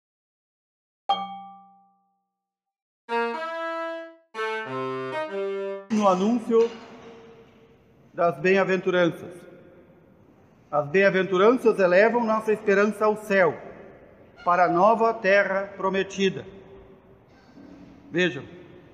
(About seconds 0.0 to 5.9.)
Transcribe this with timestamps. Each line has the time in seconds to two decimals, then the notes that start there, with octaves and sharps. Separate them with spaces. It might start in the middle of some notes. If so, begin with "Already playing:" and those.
1.09 G5 D6
3.09 A#3
3.34 E4
4.35 A3
4.66 C3
5.13 D#4
5.29 G3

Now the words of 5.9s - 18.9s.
no anúncio das bem-aventuranças. As bem-aventuranças elevam nossa esperança ao céu, para a nova terra prometida. Vejam,